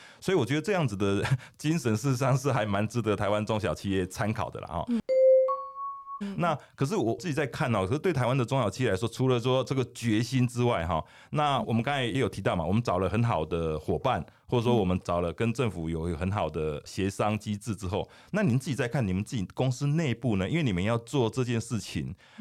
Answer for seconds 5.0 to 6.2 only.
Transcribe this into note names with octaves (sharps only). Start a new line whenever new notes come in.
C5
C#6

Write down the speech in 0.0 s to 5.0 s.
所以我觉得这样子的精神，事实上是还蛮值得台湾中小企业参考的了啊。